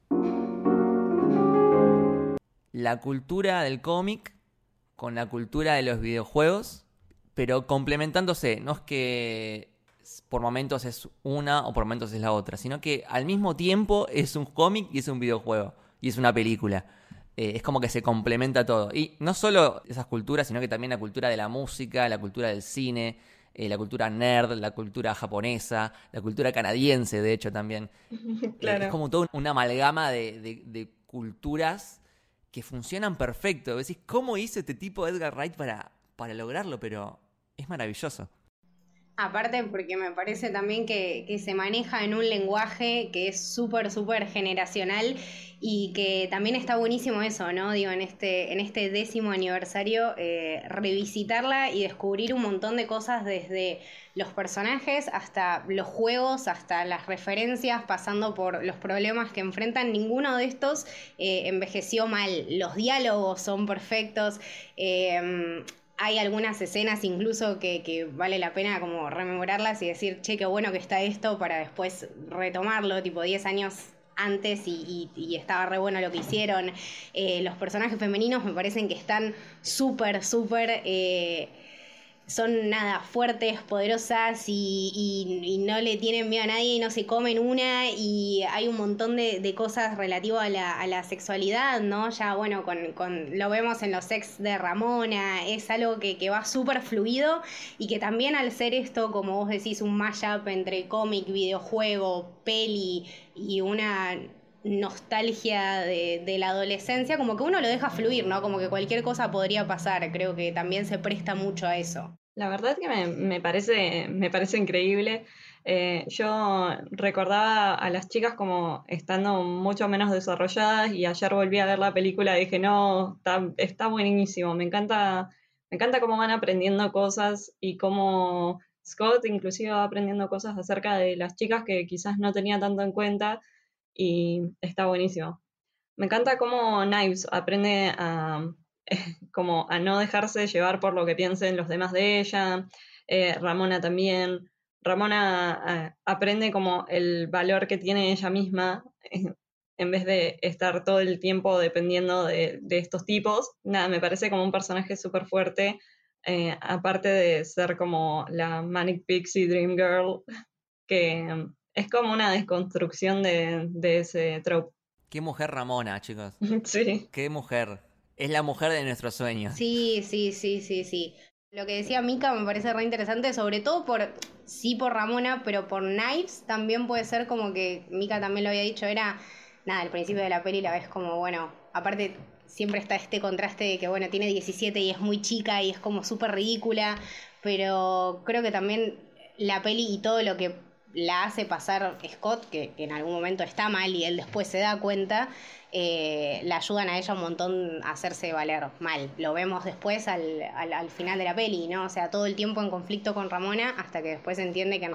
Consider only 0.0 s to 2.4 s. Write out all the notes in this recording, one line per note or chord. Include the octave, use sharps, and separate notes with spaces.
F#3 A#3 D4 F4
F#3 A#3 D4 F#4
F4
D#3 G#3 C#4 F#4
G4
G#4
D#3 G#3 C#4 C5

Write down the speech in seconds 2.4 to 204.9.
la cultura del cómic con la cultura de los videojuegos, pero complementándose. No es que por momentos es una o por momentos es la otra, sino que al mismo tiempo es un cómic y es un videojuego y es una película. Eh, es como que se complementa todo. Y no solo esas culturas, sino que también la cultura de la música, la cultura del cine, eh, la cultura nerd, la cultura japonesa, la cultura canadiense, de hecho, también. Eh, es como todo una amalgama de, de- de culturas que funcionan perfecto. Decís, ¿cómo hizo este tipo Edgar Wright para, para lograrlo? Pero es maravilloso. Aparte porque me parece también que, se maneja en un lenguaje que es súper, súper generacional y que también está buenísimo eso, ¿no? Digo, en este, en este décimo aniversario, eh, revisitarla y descubrir un montón de cosas desde los personajes hasta los juegos, hasta las referencias, pasando por los problemas que enfrentan. Ninguno de estos eh, envejeció mal. Los diálogos son perfectos. Eh, hay algunas escenas incluso que, que vale la pena como rememorarlas y decir, che, qué bueno que está esto para después retomarlo, tipo 10 años antes y, estaba re bueno lo que hicieron. Eh, los personajes femeninos me parecen que están súper, súper... eh, son nada, fuertes, poderosas y, y- no le tienen miedo a nadie y no se comen una y hay un montón de, de cosas relativas a la, a la sexualidad, ¿no? Ya bueno, con, con- lo vemos en los sex de Ramona, es algo que, que va súper fluido y que también al ser esto, como vos decís, un mashup entre cómic, videojuego, peli y una nostalgia de, la adolescencia, como que uno lo deja fluir, ¿no? Como que cualquier cosa podría pasar, creo que también se presta mucho a eso. La verdad que me, me parece, me parece increíble. Eh, yo recordaba a las chicas como estando mucho menos desarrolladas y ayer volví a ver la película y dije, no, está, está buenísimo, me encanta, me encanta cómo van aprendiendo cosas y cómo Scott inclusive va aprendiendo cosas acerca de las chicas que quizás no tenía tanto en cuenta y está buenísimo. Me encanta cómo Knives aprende a, como a no dejarse llevar por lo que piensen los demás de ella. Eh, Ramona también. Ramona aprende como el valor que tiene ella misma en vez de estar todo el tiempo dependiendo de, de estos tipos. Nada, me parece como un personaje súper fuerte, eh, aparte de ser como la Manic Pixie Dream Girl, que es como una desconstrucción de, de ese trope. Qué mujer Ramona, chicos. Sí. Qué mujer. Es la mujer de nuestros sueños. Sí, sí, sí, sí, sí. Lo que decía Mika me parece re interesante, sobre todo por, sí por Ramona, pero por Knives también puede ser como que Mika también lo había dicho, era, nada, al principio de la peli la ves como, bueno, aparte siempre está este contraste de que, bueno, tiene 17 y es muy chica y es como súper ridícula, pero creo que también la peli y todo lo que la hace pasar Scott, que, en algún momento está mal y él después se da cuenta, eh, la ayudan a ella un montón a hacerse valer mal. Lo vemos después al, al, al final de la peli, ¿no? O sea, todo el tiempo en conflicto con Ramona hasta que después entiende que en